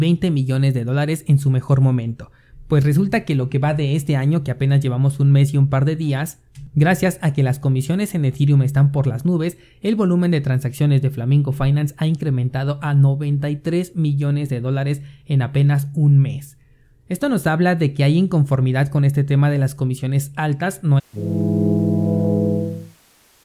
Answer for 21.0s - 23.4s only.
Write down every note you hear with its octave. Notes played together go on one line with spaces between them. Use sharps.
G#2 E3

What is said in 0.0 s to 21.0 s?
20 millones de dólares en su mejor momento, pues resulta que lo que va de este año, que apenas llevamos un mes y un par de días, Gracias a que las comisiones en Ethereum están por las nubes, el volumen de transacciones de Flamingo Finance ha incrementado a 93 millones de dólares en apenas un mes. Esto nos habla de que hay inconformidad con este tema de las comisiones altas, no